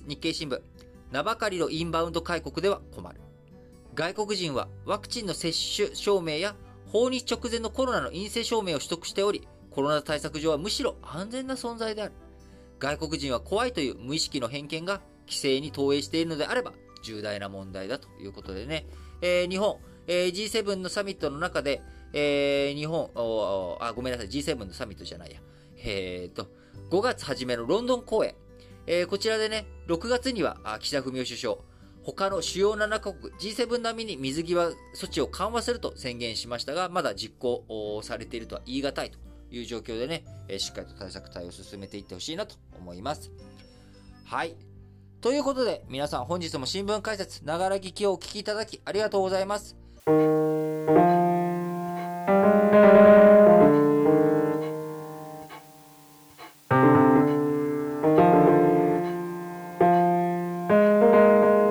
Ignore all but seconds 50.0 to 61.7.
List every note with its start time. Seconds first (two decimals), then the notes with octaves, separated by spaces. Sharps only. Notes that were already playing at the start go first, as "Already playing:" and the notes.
50.07 D#3
50.87 D#3
50.96 F3
52.27 G3
52.43 G#3
52.73 G#3
52.83 G3
52.95 G#3
53.05 G#3
53.17 G3
53.46 F3
53.60 D3
54.05 D#3
56.71 C3
56.83 D3
56.95 C3
57.15 D3
58.03 D#3
58.18 F3
58.33 D3
58.47 F3
59.81 F3
60.69 G#3
61.01 A#3
61.13 G#3
61.43 G#3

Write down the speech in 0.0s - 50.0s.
日経新聞。名ばかりのインバウンド開国では困る。外国人はワクチンの接種証明や訪日直前のコロナの陰性証明を取得しており、コロナ対策上はむしろ安全な存在である。外国人は怖いという無意識の偏見が規制に投影しているのであれば重大な問題だということでね、えー、日本、えー、G7 のサミットの中で、えー、日本 あ、ごめんなさい、G7 のサミットじゃないや。えー、と、5月初めのロンドン公演、えー、こちらでね、6月には岸田文雄首相、他の主要7カ国 G7 並みに水際措置を緩和すると宣言しましたが、まだ実行されているとは言い難いと いう状況でね、えしっかりと対策対応を進めていってほしいなと思います。はい。ということで、皆さん本日も新聞解説、ながら聞きをお聞きいただきありがとうございます。